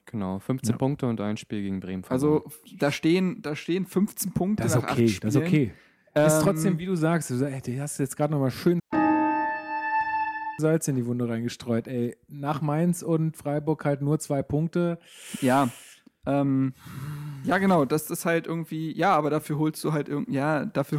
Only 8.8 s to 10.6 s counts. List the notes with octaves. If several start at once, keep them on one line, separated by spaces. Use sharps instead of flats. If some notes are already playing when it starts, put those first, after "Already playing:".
D#4 G#5 A5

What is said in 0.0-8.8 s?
Genau, 15 Ja. Punkte und ein Spiel gegen Bremen. verloren. Also da stehen, da stehen 15 Punkte Das ist nach okay, acht das ist Spielen. okay. ist Ähm, trotzdem, wie du sagst, du, sag- ey, du hast jetzt gerade nochmal schön